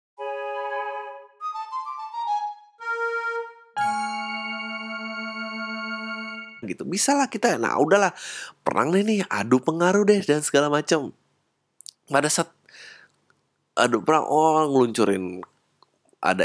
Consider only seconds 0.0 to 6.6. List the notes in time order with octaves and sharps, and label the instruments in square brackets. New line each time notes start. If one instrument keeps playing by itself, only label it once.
[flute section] G#4 C#5 G#5 B5
[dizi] D#6
A5
C6
D6
A5
A#5
G#5
[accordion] A#4
[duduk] A3 [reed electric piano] G#5 [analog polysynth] F6 C#7